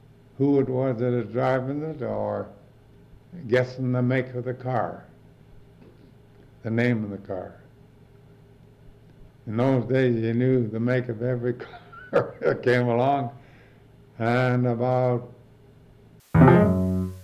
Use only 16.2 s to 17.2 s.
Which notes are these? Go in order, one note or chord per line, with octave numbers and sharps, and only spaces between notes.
E2
C3
F3
G#3
F#2